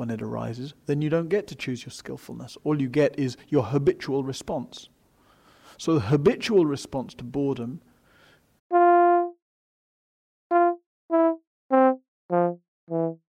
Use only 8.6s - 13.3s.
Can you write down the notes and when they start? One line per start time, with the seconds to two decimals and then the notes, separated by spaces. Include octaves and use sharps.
8.72 F4
10.51 F4
11.11 E4
11.71 C4
12.31 F3
12.90 E3